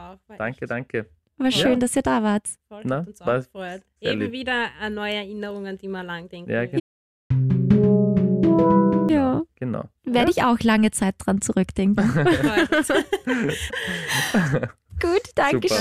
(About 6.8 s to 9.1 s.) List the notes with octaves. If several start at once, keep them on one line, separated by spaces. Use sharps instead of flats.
C3
F#3
G#3
G3
F#3
E4
B4
G3
D#4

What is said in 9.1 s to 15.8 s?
Ja. genau. Werde ich auch lange Zeit dran zurückdenken. Gut, danke Super.